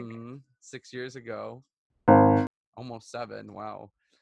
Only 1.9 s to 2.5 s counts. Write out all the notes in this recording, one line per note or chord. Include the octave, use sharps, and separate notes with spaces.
G#1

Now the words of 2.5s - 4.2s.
almost seven. Wow.